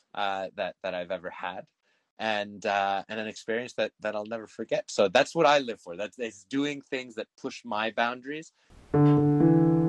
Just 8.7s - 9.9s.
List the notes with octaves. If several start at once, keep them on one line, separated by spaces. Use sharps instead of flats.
D3
D3
E3